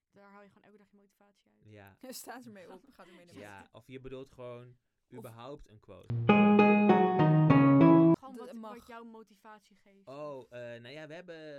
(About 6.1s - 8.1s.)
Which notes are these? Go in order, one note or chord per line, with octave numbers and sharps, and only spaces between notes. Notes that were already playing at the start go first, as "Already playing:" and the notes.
Already playing: A#2
G#3 G#4
G#3 G#4
F#3 F#4
D#3 D#4
C#3 C#4
E3 E4